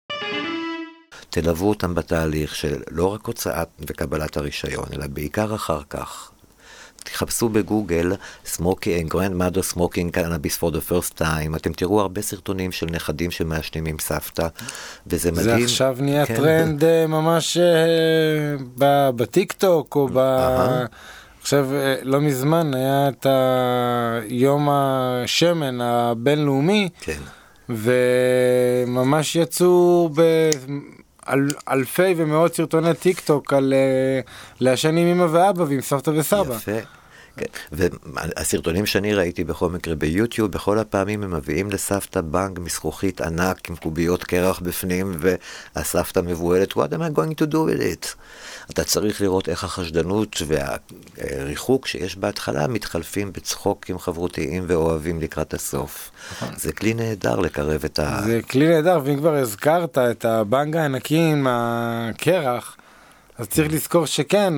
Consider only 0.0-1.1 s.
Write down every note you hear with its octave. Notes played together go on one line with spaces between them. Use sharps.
D5
G#4
D4
E4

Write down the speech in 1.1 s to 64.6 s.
תלוו אותם בתהליך של לא רק הוצאת וקבלת הרישיון, אלא בעיקר אחר כך. תחפשו בגוגל סמוקי, grandmother smoking cannabis for the first time, אתם תראו הרבה סרטונים של נכדים שמעשנים עם סבתא, וזה מדהים. זה עכשיו נהיה כן. טרנד אה, ממש אה, ב- בטיק טוק או ב... אהה. עכשיו אה, לא מזמן היה את יום השמן הבינלאומי כן. וממש יצאו באלפי ומאות סרטוני טיק טוק על אה, לעשן עם אמא ואבא ועם סבתא וסבא. יפה. כן, והסרטונים שאני ראיתי בכל מקרה ביוטיוב, בכל הפעמים הם מביאים לסבתא בנק מזכוכית ענק עם קוביות קרח בפנים, והסבתא מבוהלת, what am I going to do with it? אתה צריך לראות איך החשדנות והריחוק שיש בהתחלה מתחלפים בצחוקים חברותיים ואוהבים לקראת הסוף. נכון. זה כלי נהדר לקרב את ה... זה כלי נהדר, ואם כבר הזכרת את הבנג הענקי עם הקרח, אז צריך לזכור שכן,